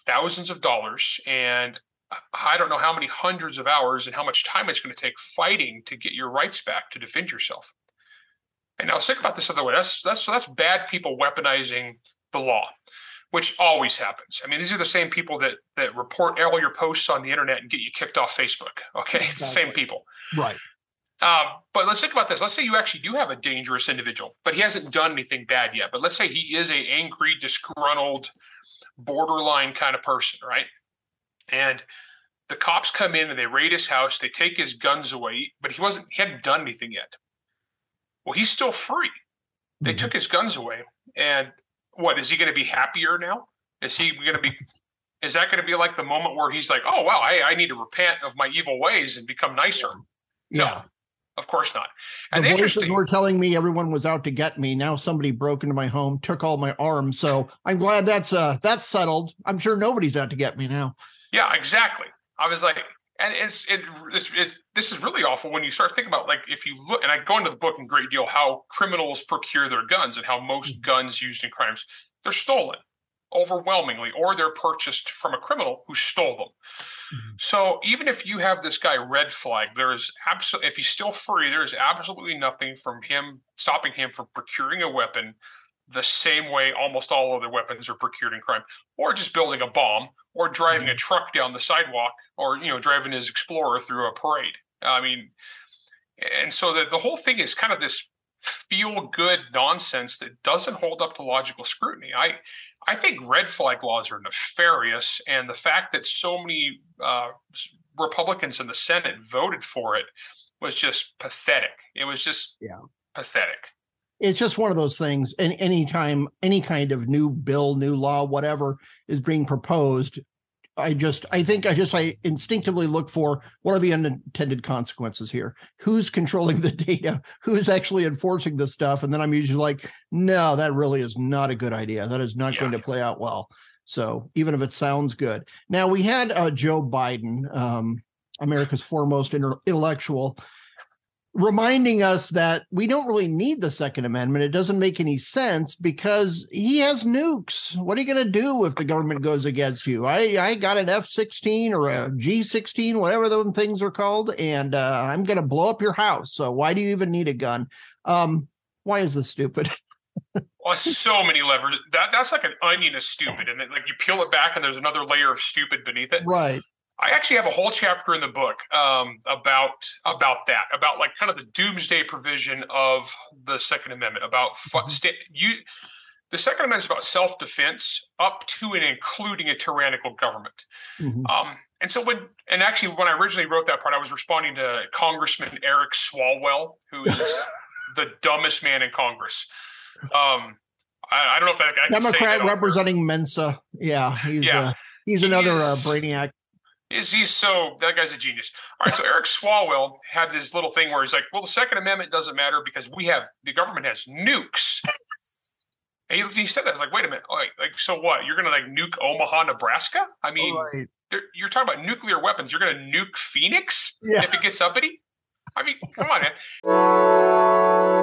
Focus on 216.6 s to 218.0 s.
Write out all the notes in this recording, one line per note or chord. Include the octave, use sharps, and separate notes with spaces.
F#3 E4 A4 B4 C#5